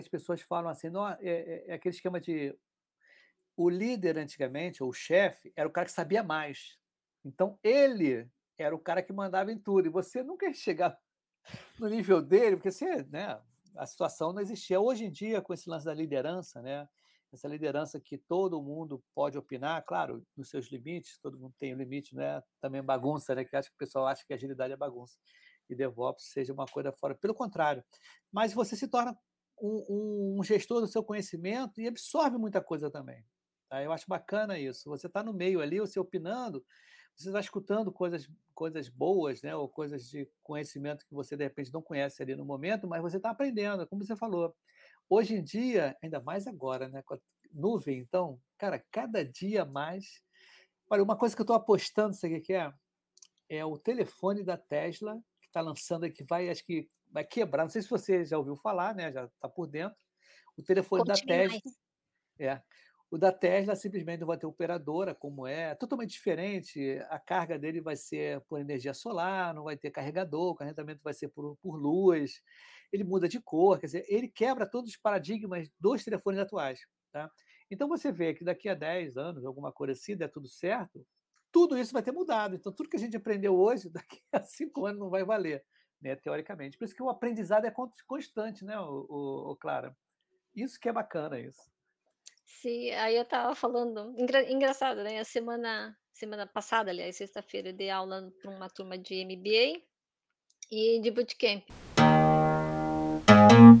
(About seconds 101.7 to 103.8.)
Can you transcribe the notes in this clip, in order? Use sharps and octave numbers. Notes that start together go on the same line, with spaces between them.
D#2 D#3
G#2 G#3
A#2 A#3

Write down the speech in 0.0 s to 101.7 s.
as pessoas falam assim: não, é, é, é aquele esquema de. O líder, antigamente, ou o chefe, era o cara que sabia mais. Então, ele era o cara que mandava em tudo. E você nunca ia chegar no nível dele, porque você, né, a situação não existia. Hoje em dia, com esse lance da liderança, né, essa liderança que todo mundo pode opinar, claro, nos seus limites, todo mundo tem um limite, não é também bagunça, né? Que acho que o pessoal acha que agilidade é bagunça e DevOps seja uma coisa fora. Pelo contrário, mas você se torna um, um gestor do seu conhecimento e absorve muita coisa também. Tá? Eu acho bacana isso. Você está no meio ali, você opinando, você está escutando coisas, coisas boas, né? Ou coisas de conhecimento que você de repente não conhece ali no momento, mas você está aprendendo, como você falou. Hoje em dia, ainda mais agora, né? Com a nuvem, então, cara, cada dia mais. Olha, uma coisa que eu estou apostando, sabe o que é? É o telefone da Tesla, que está lançando que vai, acho que vai quebrar. Não sei se você já ouviu falar, né? Já está por dentro. O telefone da Tesla. Mais. É. O da Tesla simplesmente não vai ter operadora, como é, totalmente diferente. A carga dele vai ser por energia solar, não vai ter carregador, o carregamento vai ser por, por luz. Ele muda de cor, quer dizer, ele quebra todos os paradigmas dos telefones atuais. Tá? Então você vê que daqui a 10 anos, alguma coisa assim, der tudo certo, tudo isso vai ter mudado. Então, tudo que a gente aprendeu hoje, daqui a cinco anos não vai valer, né, teoricamente. Por isso que o aprendizado é constante, né, o, o, o Clara? Isso que é bacana, isso. Sim, aí eu estava falando, engra, engraçado, né? A semana, semana passada, aliás, sexta-feira, eu dei aula para uma turma de MBA e de bootcamp,